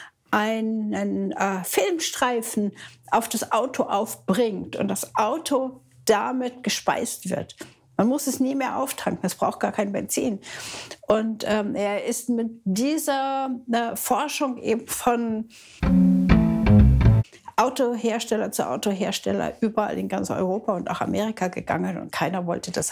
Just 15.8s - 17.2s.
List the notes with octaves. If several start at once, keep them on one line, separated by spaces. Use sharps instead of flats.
F#3 C4
E3 A3
G#2
C2
A1 A2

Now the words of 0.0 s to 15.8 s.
einen äh, Filmstreifen auf das Auto aufbringt und das Auto damit gespeist wird. Man muss es nie mehr auftanken, es braucht gar kein Benzin. Und ähm, er ist mit dieser äh, Forschung eben von